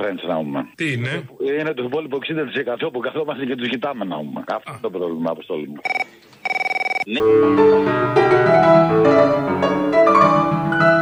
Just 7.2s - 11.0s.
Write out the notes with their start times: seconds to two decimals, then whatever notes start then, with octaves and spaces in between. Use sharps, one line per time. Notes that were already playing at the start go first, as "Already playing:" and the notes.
Already playing: A2
7.29 D3
7.42 G2
7.57 G2 A4 A5
7.72 G2
7.86 B2
8.02 B2
8.16 B2 G4 G5
8.31 B2 F#4 F#5
8.46 E3 E5
8.54 F#5
8.59 E3 E4 E5
8.75 E3
8.89 A2
9.05 C#3 D5
9.11 E5
9.18 C#3 D5
9.33 C#3
9.47 F#2
9.62 D3 C#5
9.77 D3
9.92 D3 E4 E5
10.06 G2 D5 D6
10.15 C#6
10.21 E3 D5 D6
10.36 E3
10.51 E3
10.65 E3
10.72 F#6
10.79 E3 E5 E6